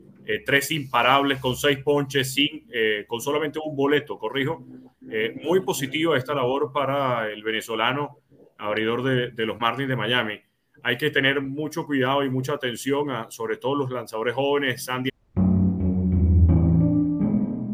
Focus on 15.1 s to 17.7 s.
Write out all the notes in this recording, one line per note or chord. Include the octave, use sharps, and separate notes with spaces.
F#2 F#3 A3
F2 F#3
E2 G2
E1 A2 E3 C4
D4
B2 G#3 A3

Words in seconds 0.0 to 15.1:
eh, tres imparables con seis ponches, sin, eh, con solamente un boleto, corrijo. Eh, muy positiva esta labor para el venezolano abridor de, los Marlins de Miami. Hay que tener mucho cuidado y mucha atención a sobre todo los lanzadores jóvenes, Sandy